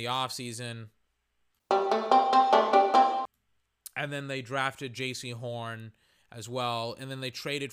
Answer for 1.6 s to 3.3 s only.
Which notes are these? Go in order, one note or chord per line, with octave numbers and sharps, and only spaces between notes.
G3
A3
C4
C4
A3 D4
D4 G4
C4 E4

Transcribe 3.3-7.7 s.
and then they drafted Jaycee Horn as well. And then they traded